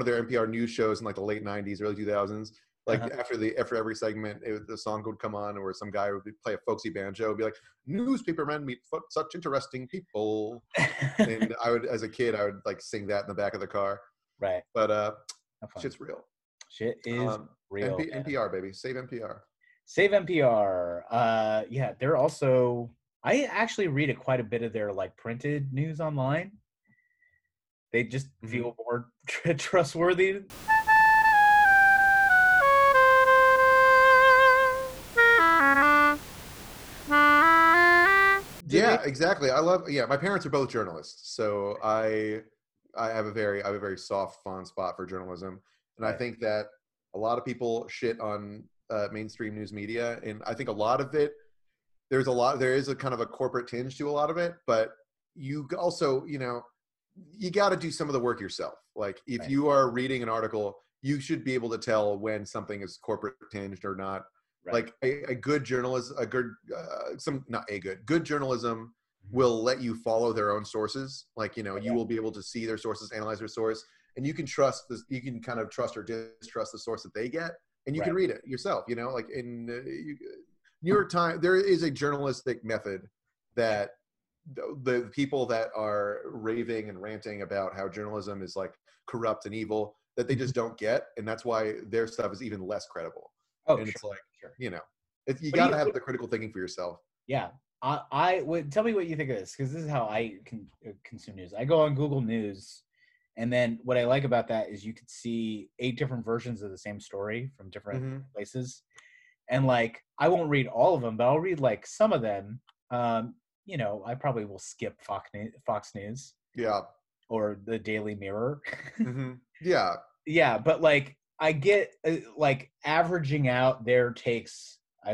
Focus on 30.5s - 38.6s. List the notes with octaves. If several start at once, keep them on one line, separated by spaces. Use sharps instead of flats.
A5
A5
A5
G#5
G5
G5
F#5
C#5
C5
C5
C5
A#4
E4
C#4
C#4
D4
D4
E4
F4
G4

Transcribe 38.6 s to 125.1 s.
Yeah, me. exactly. I love. Yeah, my parents are both journalists, so I I have a very I have a very soft, fond spot for journalism, and I think that a lot of people shit on uh, mainstream news media, and I think a lot of it there's a lot there is a kind of a corporate tinge to a lot of it, but you also you know you got to do some of the work yourself. Like if Right. you are reading an article, you should be able to tell when something is corporate tinged or not Right. like a, a good journalist a good uh, some not a good good journalism Mhm. will let you follow their own sources like you know you will be able to see their sources analyze their source and you can trust this you can kind of trust or distrust the source that they get and you can read it yourself you know like in uh, you, new york times there is a journalistic method that the, the people that are raving and ranting about how journalism is like corrupt and evil that they just don't get and that's why their stuff is even less credible oh, and sure, it's like sure. you know it, you got to have the critical thinking for yourself Yeah, I, I would tell me what you think of this because this is how I can uh, consume news. I go on Google News, and then what I like about that is you could see eight different versions of the same story from different Mhm. places, and like I won't read all of them, but I'll read like some of them. Um, you know, I probably will skip Fox News, Fox News yeah or the Daily Mirror. hmm yeah yeah, but like I get uh, like averaging out their takes. I